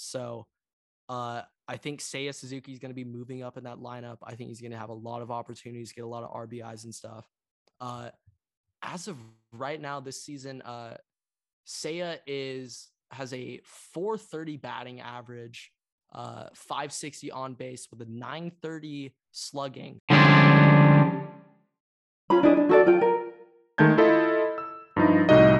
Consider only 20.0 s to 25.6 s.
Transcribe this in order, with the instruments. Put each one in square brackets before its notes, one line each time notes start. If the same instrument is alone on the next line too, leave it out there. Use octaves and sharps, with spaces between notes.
[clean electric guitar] D3 F3 G3 G#3 C#4 D4
[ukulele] C#4 F4 B5
D4 E4 G#4 D#5
D4
F#4 A4 D5
F4 G5
A#4
[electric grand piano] D#3 G#3 A3 A5 G6 G#6
E4 F4 A4 D#5 B5
E6
G2 F3 D#4 E4
C2 A2 G3 D#4 F#4 D#5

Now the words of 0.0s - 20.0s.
So uh, I think Seiya Suzuki is going to be moving up in that lineup. I think he's going to have a lot of opportunities, get a lot of RBIs and stuff. Uh, as of right now this season, uh, Seiya is has a 430 batting average, uh, 560 on base with a 930 slugging.